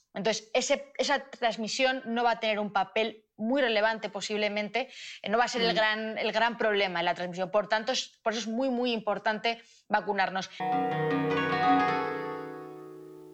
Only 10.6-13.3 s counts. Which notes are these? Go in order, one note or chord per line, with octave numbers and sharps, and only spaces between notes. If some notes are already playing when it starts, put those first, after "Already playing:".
Already playing: D#3 F#3 B4
F#2
D#3
F#2
F#2 B4
C#5
F#2 F#4
G#4
F#2
G#4
A4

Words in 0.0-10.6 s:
Entonces, esa transmisión no va a tener un papel muy relevante posiblemente, eh, no va a ser el, mm. gran, el gran problema en la transmisión. Por tanto, por eso es muy, muy importante vacunarnos.